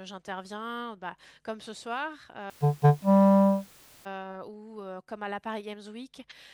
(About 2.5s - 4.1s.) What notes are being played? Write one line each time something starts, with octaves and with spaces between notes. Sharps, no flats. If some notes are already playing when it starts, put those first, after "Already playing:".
D3
D3
G3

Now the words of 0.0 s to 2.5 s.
j'interviens, bah, comme ce soir